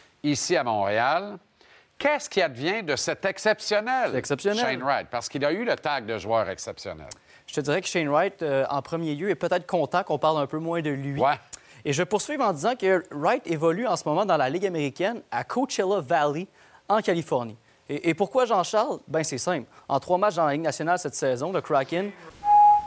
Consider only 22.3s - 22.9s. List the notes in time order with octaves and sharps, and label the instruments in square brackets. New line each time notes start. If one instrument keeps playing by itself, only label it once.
[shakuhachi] G#5